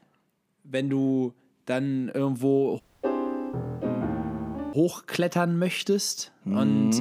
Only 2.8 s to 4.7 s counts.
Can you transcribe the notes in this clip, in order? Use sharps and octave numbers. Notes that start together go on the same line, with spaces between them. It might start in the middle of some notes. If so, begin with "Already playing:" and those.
C4 D4 E4 G4 G#4 C5
E1
B2 G#3 C4 D#4
D#2 A2 D#3
C#4 D4